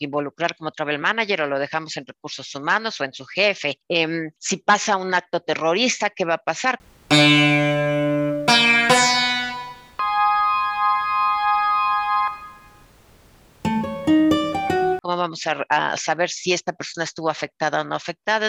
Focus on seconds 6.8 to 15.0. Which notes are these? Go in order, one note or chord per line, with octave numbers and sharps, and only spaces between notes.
D3
A#3
B3
G#5 C6 D#6
A3
C#5
D#4
D5
G5
F#4